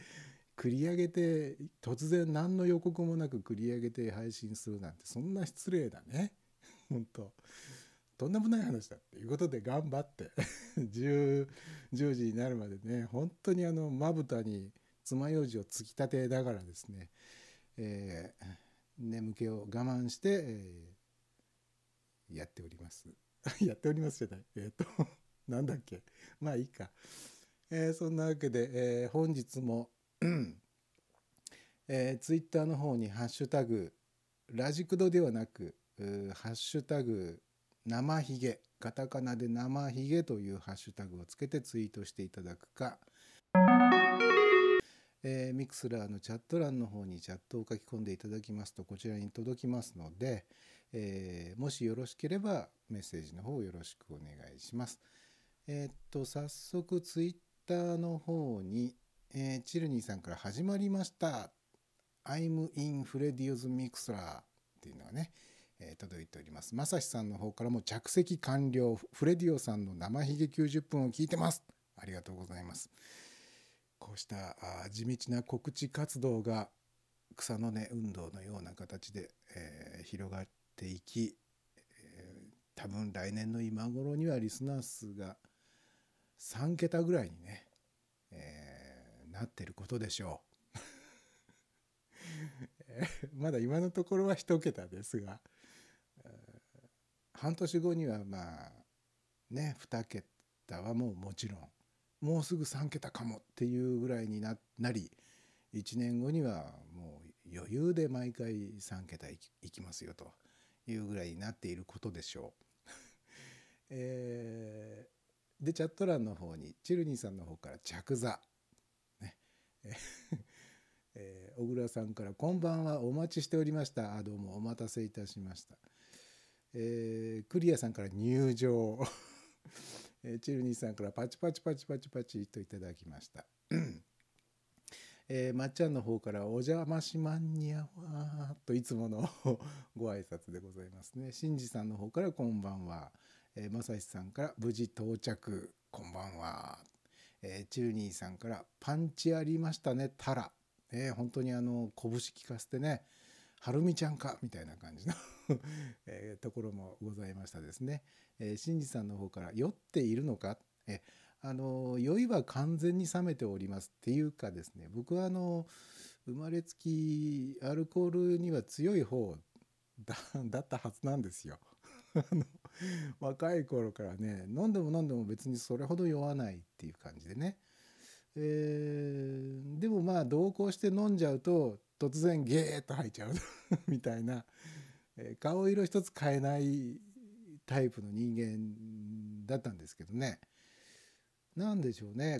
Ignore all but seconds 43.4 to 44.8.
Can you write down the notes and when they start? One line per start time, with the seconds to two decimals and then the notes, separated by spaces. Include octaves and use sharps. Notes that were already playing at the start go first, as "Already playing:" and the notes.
43.55 F#3
43.68 B3
43.80 B3
43.92 F#4
44.20 A#4
44.30 F#4
44.37 G#4
44.52 F#4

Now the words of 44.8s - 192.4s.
えーミクスラーのチャット欄の方にチャットを書き込んでいただきますとこちらに届きますので、えーもしよろしければメッセージの方よろしくお願いします。えーっと早速ツイッターの方に、えーチルニーさんから始まりました「I'm in Freddy's Mixler」っ ていうのがね、えー届いております。まさしさんの方からも着席完了フレディオさんの生ひげ90分を聞いてます。ありがとうございます。こうした地道な告知活動が草の根運動のような形で、えー広がっていき、えー多分来年の今頃にはリスナー数が 3桁ぐらいにね、えーなってることでしょう。まだ今のところは1桁ですが、半年後にはまあ ね2桁はもうもちろん もうすぐ3桁かもっていうぐらいになり 1年後にはもう余裕で毎回3桁いきますよと いうぐらいになっていることでしょう。えーでチャット欄の方にチルニーさんの方から着座、ね小倉さんから「こんばんはお待ちしておりました」あどうもお待たせいたしました。えークリアさんから入場、えーチルニーさんからパチパチパチパチパチといただきました。えーまっちゃんの方から「お邪魔しまんにゃわ」といつものご挨拶でございますね。しんじさんの方から「こんばんは」えまさしさんから「無事到着。こんばんは」えーチューニーさんから「パンチありましたね。タラ」えー本当にあの拳聞かせてね「はるみちゃんか」みたいな感じの、えーところもございましたですね。えー、しんじさんの方から「酔っているのか?」えあの酔いは完全に冷めておりますっていうかですね僕はあの生まれつきアルコールには強い方だ だったはずなんですよ。あの若い頃からね飲んでも飲んでも別にそれほど酔わないっていう感じでね、えーでもまあ同行して飲んじゃうと突然ゲーッと吐いちゃう。みたいな、えー顔色一つ変えないタイプの人間だったんですけどね。なんでしょうね。